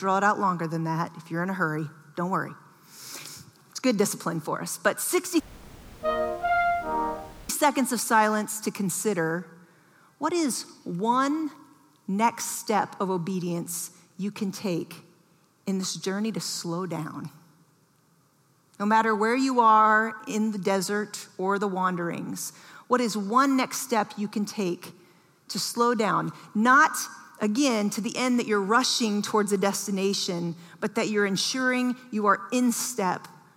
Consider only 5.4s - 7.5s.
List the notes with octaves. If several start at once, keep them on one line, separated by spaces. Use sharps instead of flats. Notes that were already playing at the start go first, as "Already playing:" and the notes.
A#3 F4 D#5
F5
G3 A#3 D#4 G4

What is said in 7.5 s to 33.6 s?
seconds of silence to consider what is one next step of obedience you can take in this journey to slow down? No matter where you are in the desert or the wanderings, what is one next step you can take to slow down? Not again to the end that you're rushing towards a destination, but that you're ensuring you are in step